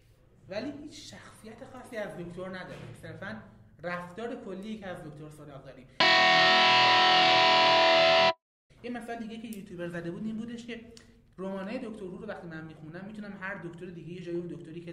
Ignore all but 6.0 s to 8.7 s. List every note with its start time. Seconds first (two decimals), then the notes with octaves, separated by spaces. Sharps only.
6.01 E4 F#4